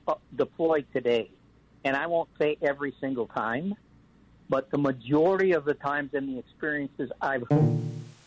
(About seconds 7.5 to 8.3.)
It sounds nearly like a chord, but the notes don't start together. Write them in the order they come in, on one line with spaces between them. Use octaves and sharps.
D3 D#3 A#2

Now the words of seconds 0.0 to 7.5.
up, deploy today, and I won't say every single time, but the majority of the times and the experiences I've